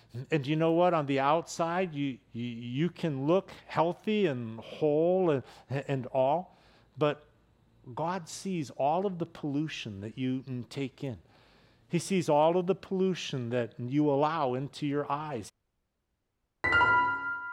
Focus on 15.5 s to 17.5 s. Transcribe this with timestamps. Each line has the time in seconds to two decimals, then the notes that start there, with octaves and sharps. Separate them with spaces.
16.64 B6
16.72 F6
16.81 B5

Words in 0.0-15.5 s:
and you know what? On the outside, you, you, you can look healthy and whole and, and all, but God sees all of the pollution that you take in. He sees all of the pollution that you allow into your eyes.